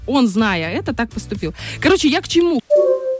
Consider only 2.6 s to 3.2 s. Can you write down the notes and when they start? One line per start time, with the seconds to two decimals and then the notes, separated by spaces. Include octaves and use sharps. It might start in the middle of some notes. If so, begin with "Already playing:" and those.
2.70 D5
2.77 F#4
2.83 C5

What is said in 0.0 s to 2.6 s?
Он, зная это, так поступил. Короче, я к чему?